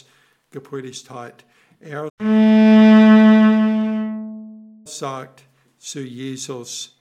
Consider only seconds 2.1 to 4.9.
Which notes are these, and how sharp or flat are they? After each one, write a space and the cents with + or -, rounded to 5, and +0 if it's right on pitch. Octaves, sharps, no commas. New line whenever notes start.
A3 -20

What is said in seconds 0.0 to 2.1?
gepredigt hat, er